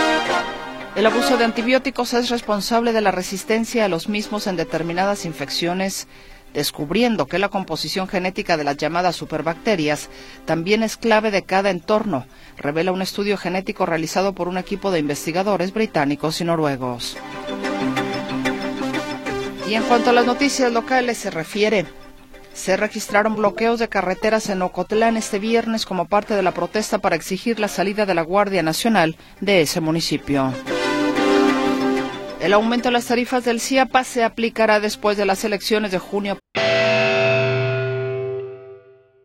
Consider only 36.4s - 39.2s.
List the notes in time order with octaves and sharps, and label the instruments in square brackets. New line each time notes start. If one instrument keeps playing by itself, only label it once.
[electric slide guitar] G4 B4 E5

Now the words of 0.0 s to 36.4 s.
El abuso de antibióticos es responsable de la resistencia a los mismos en determinadas infecciones, descubriendo que la composición genética de las llamadas superbacterias también es clave de cada entorno, revela un estudio genético realizado por un equipo de investigadores británicos y noruegos. Y en cuanto a las noticias locales se refiere, se registraron bloqueos de carreteras en Ocotlán este viernes como parte de la protesta para exigir la salida de la Guardia Nacional de ese municipio. El aumento de las tarifas del CIAPA se aplicará después de las elecciones de junio